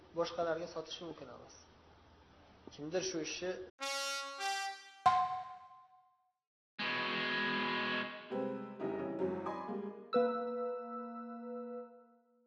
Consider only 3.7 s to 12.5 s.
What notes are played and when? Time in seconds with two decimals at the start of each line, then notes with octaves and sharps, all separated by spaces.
3.81 C#4
4.39 G4
5.06 F#5 C6
6.79 B2 G#3
8.30 C3 G3 G#3 C4 B4
8.79 F1 C#3 G3 D#4 E4 G4
8.99 E3 G3 C#4
9.19 G#1 F#2 E3 F#3
9.46 D5 D#5 G#5 B5 C6 D6
9.67 G3 G#3 A#3
10.13 A#3 B4 E6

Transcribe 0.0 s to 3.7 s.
boshqalarga sotish mumkin emas. Kimdir shu ishni